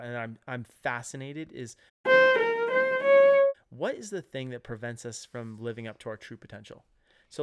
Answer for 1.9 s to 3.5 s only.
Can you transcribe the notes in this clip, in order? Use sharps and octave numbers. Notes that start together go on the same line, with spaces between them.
C5
A#4
C5
C#5